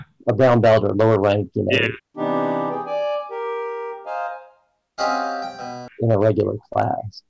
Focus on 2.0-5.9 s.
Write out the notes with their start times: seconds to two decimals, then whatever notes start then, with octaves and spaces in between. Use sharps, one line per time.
2.17 C3 E3 B3 D4 D#4 G4
2.71 G#4 G5
2.86 D5 G#5
3.30 G4 A#4
4.06 C5 D#5 F5 G#5 A#5
4.98 C4 C#4 F#4 G4 D#5 F5
5.42 G5
5.59 B2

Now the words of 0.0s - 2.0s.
A, brown belt or lower rank, you know, Yeah.